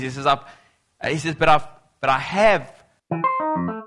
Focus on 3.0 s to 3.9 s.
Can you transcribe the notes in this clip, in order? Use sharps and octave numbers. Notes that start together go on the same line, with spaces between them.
E3
C5
D#4
F2
A3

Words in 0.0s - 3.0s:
He says, I've, he says, but I've, but I have